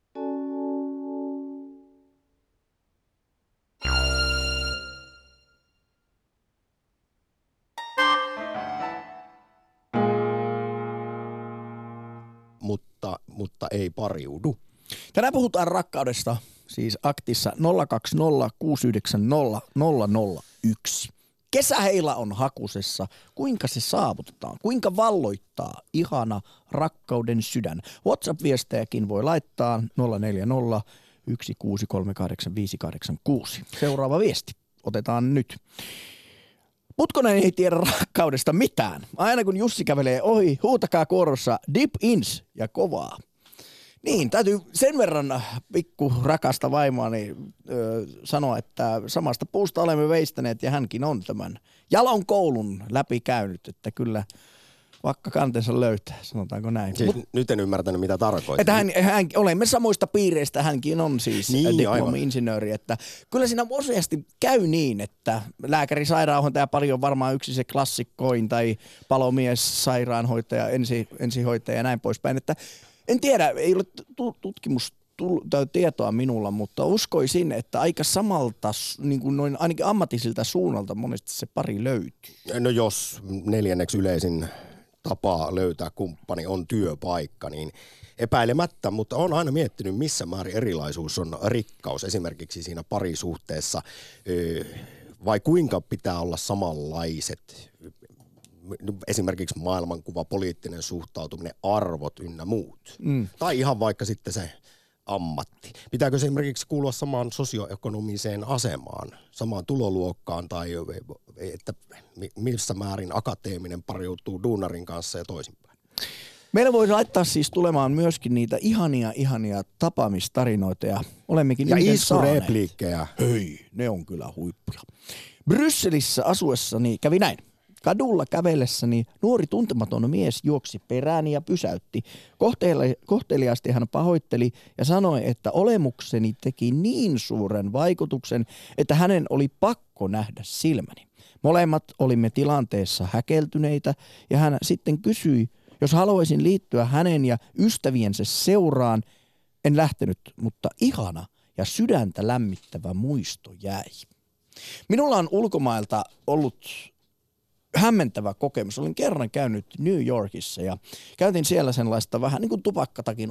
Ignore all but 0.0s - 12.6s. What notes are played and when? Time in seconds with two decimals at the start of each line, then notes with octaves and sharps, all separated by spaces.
0.15 C#4 F#4 A4 D5 G#5 A5
3.85 C2 F6
7.78 A#5
7.98 D4 G4 C5 A#5 C6
8.37 A3 D#4
8.54 D2 G2 F#5
8.80 E3 E5 A5
9.94 A#2 G#3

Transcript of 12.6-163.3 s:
mutta, mutta ei pariudu. Tänään puhutaan rakkaudesta, siis aktissa 020690001. Kesäheila on hakusessa. Kuinka se saavutetaan? Kuinka valloittaa ihana rakkauden sydän? WhatsApp-viestejäkin voi laittaa 040 1638586. Seuraava viesti otetaan nyt. Putkonen ei tiedä rakkaudesta mitään. Aina kun Jussi kävelee ohi, huutakaa kuorossa dip ins ja kovaa. Niin, täytyy sen verran pikku rakasta vaimoani ö, sanoa, että samasta puusta olemme veistäneet ja hänkin on tämän jalon koulun läpi käynyt, että kyllä vaikka kantensa löytää, sanotaanko näin. Siis Mut, nyt en ymmärtänyt, mitä tarkoittaa. Että hän, hän, olemme samoista piireistä, hänkin on siis niin, diplomi-insinööri, että kyllä siinä useasti käy niin, että lääkäri, sairaanhoitaja, pari on varmaan yksi se klassikkoin, tai palomies, sairaanhoitaja, ensi, ensihoitaja ja näin poispäin, että en tiedä, ei ole tutkimus tietoa minulla, mutta uskoisin, että aika samalta, niin kuin noin ainakin ammatillisilta suunnalta monesti se pari löytyy. No jos neljänneksi yleisin tapa löytää kumppani on työpaikka, niin epäilemättä, mutta on aina miettinyt, missä määrin erilaisuus on rikkaus esimerkiksi siinä parisuhteessa, vai kuinka pitää olla samanlaiset esimerkiksi maailmankuva, poliittinen suhtautuminen, arvot ynnä muut. Mm. Tai ihan vaikka sitten se ammatti. Pitääkö se esimerkiksi kuulua samaan sosioekonomiseen asemaan, samaan tuloluokkaan tai että missä määrin akateeminen pariutuu duunarin kanssa ja toisinpäin? Meillä voi laittaa siis tulemaan myöskin niitä ihania, ihania tapaamistarinoita ja olemmekin Ja iskurepliikkejä. Hei, ne on kyllä huippuja. Brysselissä asuessani kävi näin. Kadulla kävellessäni nuori tuntematon mies juoksi perääni ja pysäytti. Kohteli, kohteliaasti hän pahoitteli ja sanoi, että olemukseni teki niin suuren vaikutuksen, että hänen oli pakko nähdä silmäni. Molemmat olimme tilanteessa häkeltyneitä ja hän sitten kysyi, jos haluaisin liittyä hänen ja ystäviensä seuraan. En lähtenyt, mutta ihana ja sydäntä lämmittävä muisto jäi. Minulla on ulkomailta ollut hämmentävä kokemus. Olin kerran käynyt New Yorkissa ja käytin siellä sellaista vähän niin kuin tupakkatakin